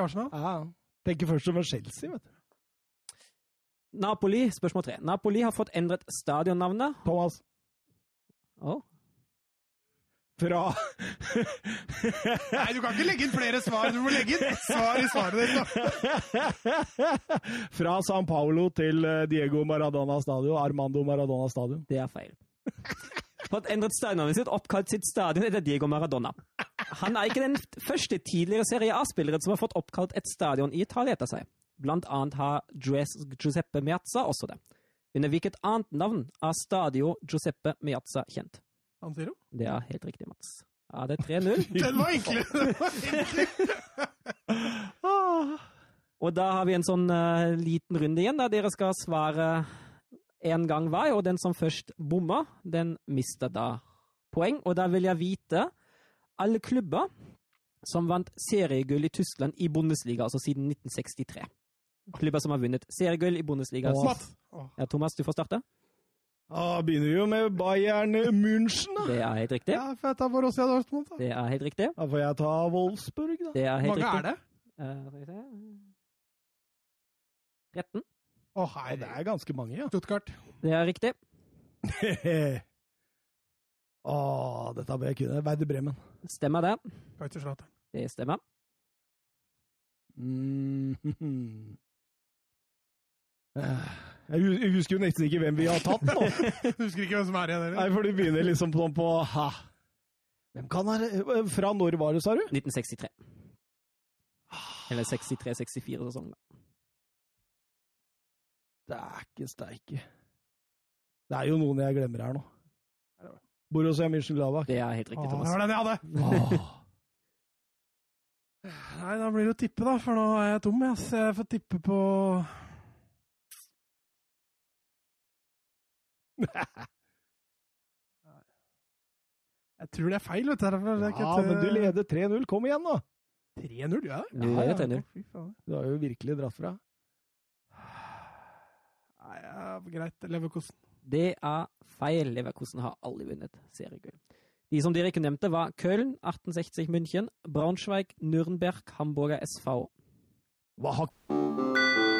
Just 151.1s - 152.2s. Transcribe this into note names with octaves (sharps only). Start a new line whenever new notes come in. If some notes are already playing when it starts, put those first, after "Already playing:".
D2
C3
F#6 B6
A2